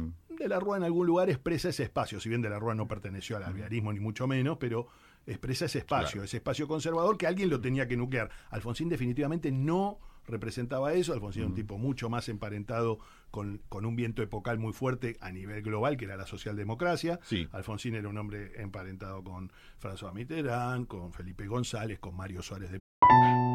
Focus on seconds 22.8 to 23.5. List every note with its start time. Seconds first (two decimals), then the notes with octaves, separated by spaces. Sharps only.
23.02 B5
23.10 B2 A5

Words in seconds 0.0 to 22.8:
de la Rúa en algún lugar expresa ese espacio, si bien de la Rúa no perteneció al alvearismo ni mucho menos, pero expresa ese espacio, Claro. ese espacio conservador que alguien lo tenía que nuclear. Alfonsín definitivamente no representaba eso, Alfonsín era un tipo mucho más emparentado con, con un viento epocal muy fuerte a nivel global, que era la socialdemocracia. Alfonsín era un hombre emparentado con François Mitterrand, con Felipe González, con Mario Suárez de